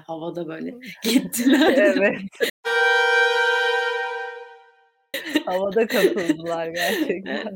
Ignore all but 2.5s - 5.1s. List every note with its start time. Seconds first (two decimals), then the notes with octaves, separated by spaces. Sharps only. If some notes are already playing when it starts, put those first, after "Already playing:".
2.65 A#4 B4 G5